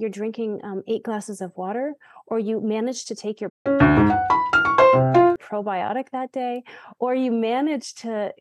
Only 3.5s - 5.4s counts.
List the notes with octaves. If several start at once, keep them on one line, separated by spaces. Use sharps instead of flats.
C#4
D2
G#2
F#5
B5
F6
C#6
C5
C3
F4